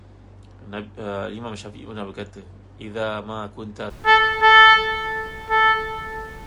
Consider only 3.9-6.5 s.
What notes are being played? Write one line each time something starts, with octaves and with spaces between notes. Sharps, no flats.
A4
A4
A4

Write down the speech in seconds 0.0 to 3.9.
uh, Imam Syafi'i pun berkata Iza ma kunta